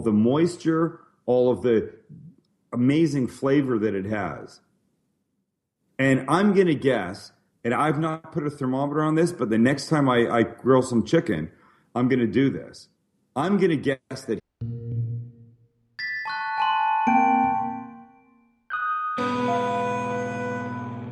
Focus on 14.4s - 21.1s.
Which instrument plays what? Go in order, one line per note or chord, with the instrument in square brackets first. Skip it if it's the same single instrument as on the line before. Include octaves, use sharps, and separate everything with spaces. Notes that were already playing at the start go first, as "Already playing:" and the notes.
[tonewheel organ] A#2
[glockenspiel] A6 B6
A5 C#6 F#6
G#5 A5 C6
[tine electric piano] A#3 C4 G5 [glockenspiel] D7
[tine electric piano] D#6 F#6 G6
[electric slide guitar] G#2 B2 G#3 [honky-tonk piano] B3 [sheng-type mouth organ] B4
[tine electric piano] F5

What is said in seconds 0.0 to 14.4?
of the moisture, all of the amazing flavor that it has. And I'm going to guess, and I've not put a thermometer on this, but the next time I, I grill some chicken, I'm going to do this. I'm going to guess that